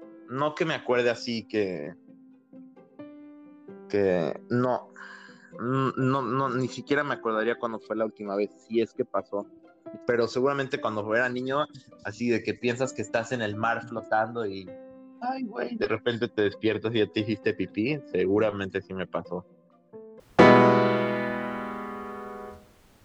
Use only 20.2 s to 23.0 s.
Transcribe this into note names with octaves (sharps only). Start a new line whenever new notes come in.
B2 G3 G#3 B3 E4